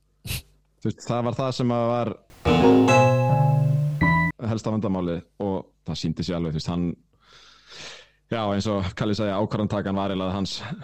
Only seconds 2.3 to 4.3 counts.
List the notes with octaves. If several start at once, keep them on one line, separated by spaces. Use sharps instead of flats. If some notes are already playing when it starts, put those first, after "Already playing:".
D#1 E2 A#2 D3 E3 B3
A2 G#3 C4 F#4 A#4
B2 C5 E5 G#5
D3
E2 E3 D4 B5 B6